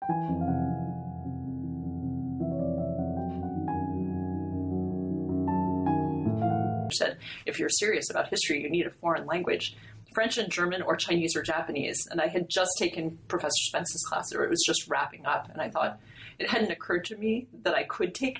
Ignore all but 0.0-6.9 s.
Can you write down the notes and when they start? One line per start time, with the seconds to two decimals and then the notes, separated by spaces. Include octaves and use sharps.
0.02 G5
0.09 E3 G#5
0.28 F2
0.41 F5
0.48 C3 F#5
0.68 F2
0.87 E3
1.05 F2
1.25 C3
1.44 F2
1.63 E3
1.82 F2
2.02 C3
2.21 F2
2.40 E3 E5
2.51 C#5
2.59 F2 D5
2.78 C3 E5
2.97 F2 F#5
3.17 F#3 G5
3.37 F#2
3.43 F#5
3.55 D#3
3.68 G#5
3.75 F#2
3.95 F#3
4.13 F#2
4.33 D#3
4.52 F#2
4.70 F#3
4.90 F#2
5.10 D#3
5.29 F#2
5.48 F#3 A5
5.67 F#2
5.86 D#3 G#5
6.06 F#2
6.25 A2
6.42 E3 F5
6.50 F#5
6.64 E3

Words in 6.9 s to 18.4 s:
said, if you're serious about history, you need a foreign language. French and German or Chinese or Japanese. And I had just taken Professor Spence's class, or it was just wrapping up. And I thought it hadn't occurred to me that I could take